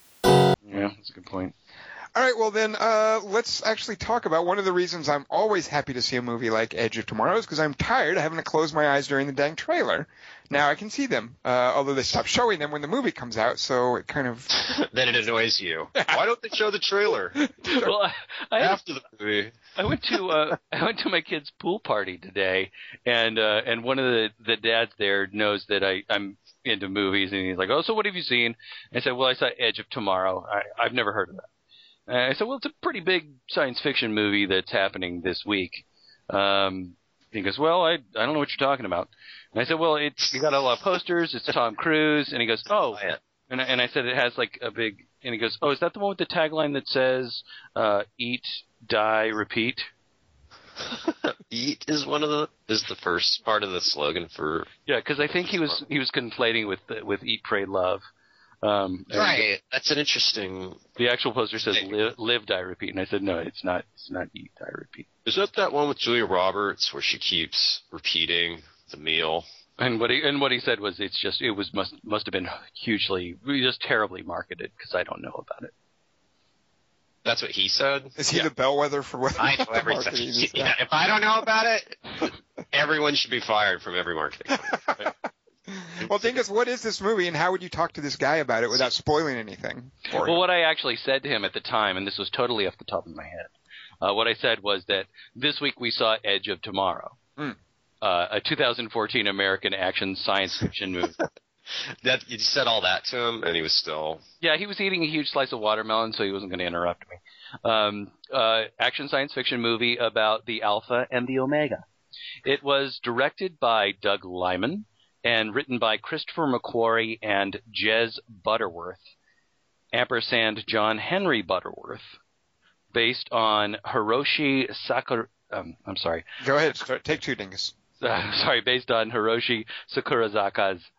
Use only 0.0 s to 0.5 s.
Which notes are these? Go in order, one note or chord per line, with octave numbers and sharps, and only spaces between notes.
F#2 C#3 B4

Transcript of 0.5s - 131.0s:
Yeah, that's a good point. All right, well then, uh, let's actually talk about one of the reasons I'm always happy to see a movie like Edge of Tomorrow is because I'm tired of having to close my eyes during the dang trailer. Now I can see them, uh, although they stop showing them when the movie comes out, so it kind of. then it annoys you. Why don't they show the trailer Well, I, I after the movie? I went to uh, I went to my kid's pool party today, and uh, and one of the the dads there knows that I I'm into movies, and he's like, "Oh, so what have you seen?" And I said, "Well, I saw Edge of Tomorrow. I, I've never heard of that." Uh, I said, "Well, it's a pretty big science fiction movie that's happening this week." Um, he goes, "Well, I I don't know what you're talking about." And I said, "Well, it's you got a lot of posters. It's Tom Cruise." And he goes, "Oh." Buy it. And I, and I said it has like a big, and he goes, "Oh, is that the one with the tagline that says uh, "Eat, die, repeat"?" Eat is one of the is the first part of the slogan for Yeah, because I think he was he was conflating with the, with Eat, Pray, Love. Um, and right. That's an interesting. The actual poster says live, live, die, repeat, and I said no, it's not. It's not eat, die, repeat. Is that that one with Julia Roberts where she keeps repeating the meal? And what he and what he said was it's just it was must must have been hugely just terribly marketed because I don't know about it. That's what he said. Is he the bellwether for what I know the marketing everything. Yeah, if I don't know about it, everyone should be fired from every marketing. Company. Well, Dingus, what is this movie, and how would you talk to this guy about it without spoiling anything? Well, him? what I actually said to him at the time, and this was totally off the top of my head, uh, what I said was that this week we saw Edge of Tomorrow, Hmm. uh, a 2014 American action science fiction movie. that you said all that to him, and he was still. Yeah, he was eating a huge slice of watermelon, so he wasn't going to interrupt me. Um, uh, action science fiction movie about the Alpha and the Omega. It was directed by Doug Liman and written by Christopher McQuarrie and Jez Butterworth, ampersand John Henry Butterworth, based on Hiroshi Sakura. Um, I'm sorry, Go ahead, start, take two, Dingus. uh, sorry, based on Hiroshi Sakurazaka's